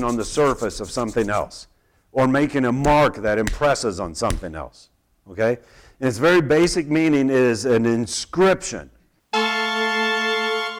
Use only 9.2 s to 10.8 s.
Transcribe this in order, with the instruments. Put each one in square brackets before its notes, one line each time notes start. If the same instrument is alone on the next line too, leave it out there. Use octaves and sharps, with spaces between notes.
[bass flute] A3 [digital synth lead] A4 [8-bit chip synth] F5 C6 C#6 [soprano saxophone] A5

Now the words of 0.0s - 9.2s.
on the surface of something else or making a mark that impresses on something else, okay? And its very basic meaning is an inscription,